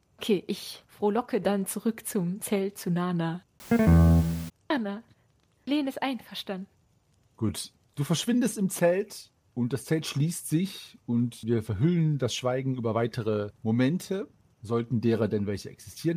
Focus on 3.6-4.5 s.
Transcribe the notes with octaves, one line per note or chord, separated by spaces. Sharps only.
A#3
A3
E2